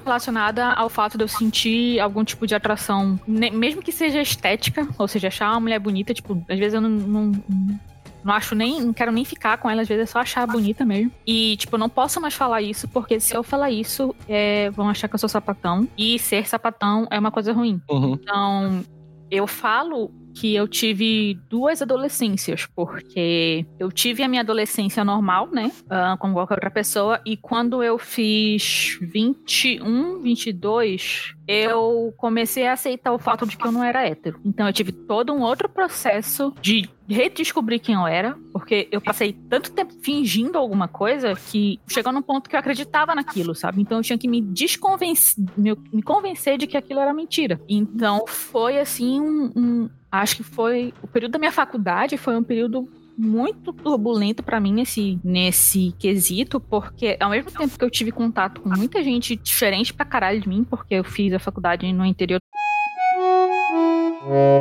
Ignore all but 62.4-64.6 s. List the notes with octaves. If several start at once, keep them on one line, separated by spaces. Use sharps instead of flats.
G#5
F#5
F#4
G#5
E4
C#3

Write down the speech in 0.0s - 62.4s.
relacionada ao fato de eu sentir algum tipo de atração, mesmo que seja estética, ou seja, achar uma mulher bonita, tipo, às vezes eu não, não, não acho nem, não quero nem ficar com ela, às vezes é só achar bonita mesmo. E, tipo, não posso mais falar isso, porque se eu falar isso, é, vão achar que eu sou sapatão, e ser sapatão é uma coisa ruim. Uhum. Então, eu falo que eu tive duas adolescências, porque eu tive a minha adolescência normal, né? ah, como qualquer outra pessoa, e quando eu fiz 21, 22, eu comecei a aceitar o fato de que eu não era hétero. Então, eu tive todo um outro processo de redescobrir quem eu era, porque eu passei tanto tempo fingindo alguma coisa que chegou num ponto que eu acreditava naquilo, sabe? Então eu tinha que me desconvencer, me, me convencer de que aquilo era mentira. Então foi assim um, um- acho que foi o período da minha faculdade foi um período muito turbulento pra mim nesse, nesse quesito, porque ao mesmo tempo que eu tive contato com muita gente diferente pra caralho de mim, porque eu fiz a faculdade no interior